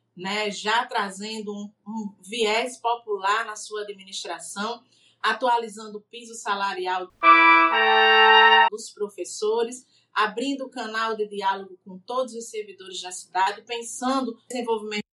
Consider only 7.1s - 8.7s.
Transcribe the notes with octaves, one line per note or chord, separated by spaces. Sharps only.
E4 B4 D6
A3 A4 G5 A5 A#5